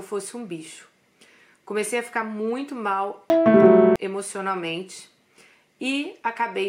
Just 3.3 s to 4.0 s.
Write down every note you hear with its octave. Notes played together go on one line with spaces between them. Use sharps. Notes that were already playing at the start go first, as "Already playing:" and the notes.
Already playing: E4
A3
G3
F#3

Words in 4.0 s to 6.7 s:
emocionalmente e acabei